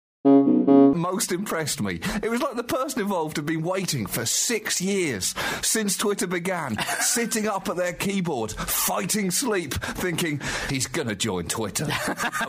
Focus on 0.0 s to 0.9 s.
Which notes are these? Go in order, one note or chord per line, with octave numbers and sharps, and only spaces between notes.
C#3
B1
C#3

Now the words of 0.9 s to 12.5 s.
most impressed me. It was like the person involved had been waiting for six years since Twitter began, sitting up at their keyboard, fighting sleep, thinking, he's gonna join Twitter. I